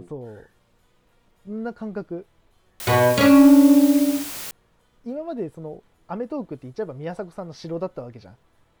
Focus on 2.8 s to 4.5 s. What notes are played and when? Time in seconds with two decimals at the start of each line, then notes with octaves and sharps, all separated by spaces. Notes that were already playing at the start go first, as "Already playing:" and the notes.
2.87 B2 B3
3.18 C#4 D4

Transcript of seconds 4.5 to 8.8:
今までその『アメトーーク』って言っちゃえば宮迫さんの城だったわけじゃん。